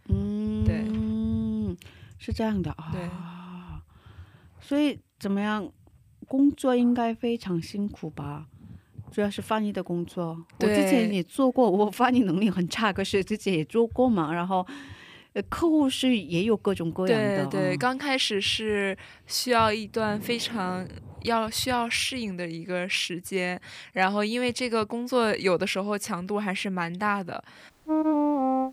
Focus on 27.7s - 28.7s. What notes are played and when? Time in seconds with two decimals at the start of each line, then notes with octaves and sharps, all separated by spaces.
27.89 D#4
28.04 D#4
28.13 D4
28.38 C4